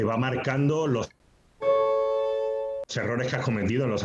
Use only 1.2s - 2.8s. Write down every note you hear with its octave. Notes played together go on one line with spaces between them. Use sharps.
A4 C#5